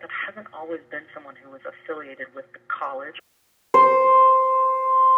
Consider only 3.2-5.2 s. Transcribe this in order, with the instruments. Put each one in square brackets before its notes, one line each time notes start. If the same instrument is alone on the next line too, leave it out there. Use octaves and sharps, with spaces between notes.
[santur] C5